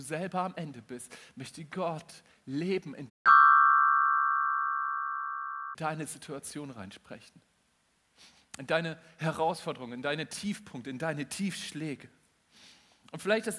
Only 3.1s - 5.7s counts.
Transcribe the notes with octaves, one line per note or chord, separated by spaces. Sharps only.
C#6 D6 E6 F6 G6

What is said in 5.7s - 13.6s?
deine Situation reinsprechen. In deine Herausforderungen, in deine Tiefpunkte, in deine Tiefschläge. Und vielleicht ist